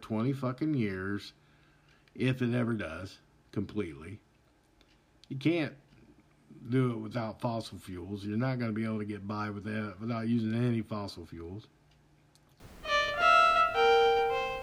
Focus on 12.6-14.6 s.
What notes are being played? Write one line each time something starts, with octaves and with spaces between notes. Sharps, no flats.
D5 D#5
E5 F5
A#4 G5
C5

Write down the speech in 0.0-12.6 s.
20 fucking years if it ever does completely. You can't do it without fossil fuels. You're not going to be able to get by with that without using any fossil fuels.